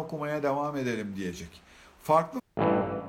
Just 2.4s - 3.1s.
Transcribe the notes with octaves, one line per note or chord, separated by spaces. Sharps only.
A1 G2 E3